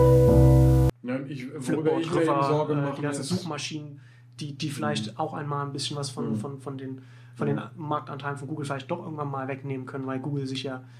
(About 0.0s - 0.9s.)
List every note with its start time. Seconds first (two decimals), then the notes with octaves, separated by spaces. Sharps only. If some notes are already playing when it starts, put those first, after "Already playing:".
Already playing: C2 B4
0.28 C2